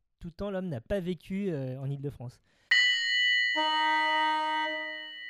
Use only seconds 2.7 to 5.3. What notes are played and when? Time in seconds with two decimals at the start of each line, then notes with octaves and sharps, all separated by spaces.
2.71 A#6 B6 F#7
3.56 D#4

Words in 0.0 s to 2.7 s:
tout temps, l'homme n'a pas vécu en Ile-de-France.